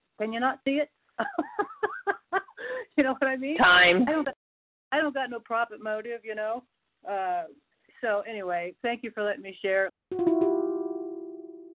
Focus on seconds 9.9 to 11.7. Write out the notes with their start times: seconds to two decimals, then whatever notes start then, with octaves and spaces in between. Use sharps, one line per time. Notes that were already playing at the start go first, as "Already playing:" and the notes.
10.12 F#4
10.19 F4
10.27 E4 F#4
10.41 F4 G4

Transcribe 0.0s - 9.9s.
Can you not see it? you know what I mean? Time. I don't. I don't got no profit motive, you know. Uh, so anyway, thank you for letting me share.